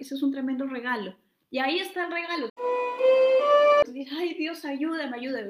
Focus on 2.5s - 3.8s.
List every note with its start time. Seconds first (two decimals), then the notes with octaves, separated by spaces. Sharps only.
2.61 B4
3.02 C5
3.42 D5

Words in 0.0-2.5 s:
Eso es un tremendo regalo. Y ahí está el regalo.